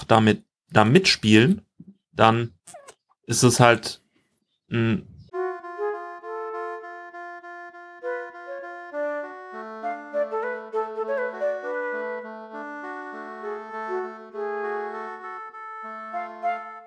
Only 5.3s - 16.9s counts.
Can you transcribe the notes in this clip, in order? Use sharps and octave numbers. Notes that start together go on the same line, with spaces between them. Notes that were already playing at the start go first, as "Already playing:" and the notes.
F4 F#4
F4
G#4
F4
F4 A4
F4
F4
F4
F4
F4
F4 B4
F4
C#5
F4
D4 D5
F#4
A3
D4 F5
A3 D5
A4
A3 B4
A3 A4
A4
A3
C#5
B4
F#4
D5
D4 B4
A3
A3
D4
F#4
A3
G#4 A4
A3
F#4
A3
A3 G#4
F#4
A4
A4
A4
A3
F4 F5
A4 F5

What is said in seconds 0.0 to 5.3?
damit, da mitspielen, dann ist es halt ein